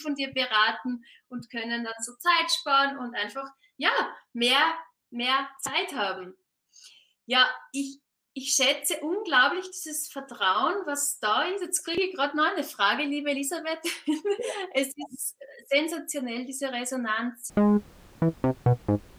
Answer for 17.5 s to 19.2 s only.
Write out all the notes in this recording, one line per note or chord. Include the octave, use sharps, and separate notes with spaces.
G#3
E3
C3
B2
G#2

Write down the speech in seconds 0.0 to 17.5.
von dir beraten und können dann so Zeit sparen und einfach, ja, mehr, mehr Zeit haben. Ja, ich, ich schätze unglaublich dieses Vertrauen, was da ist. Jetzt kriege ich gerade noch eine Frage, liebe Elisabeth. es ist sensationell, diese Resonanz.